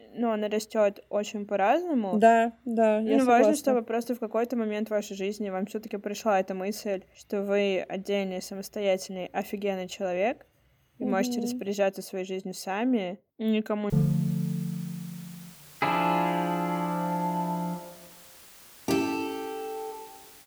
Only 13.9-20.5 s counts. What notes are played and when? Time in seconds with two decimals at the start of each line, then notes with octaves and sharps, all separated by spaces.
13.92 D3 F3 A3
15.82 F3 D4 E4 G#4
18.88 C#4 E4 G4 A4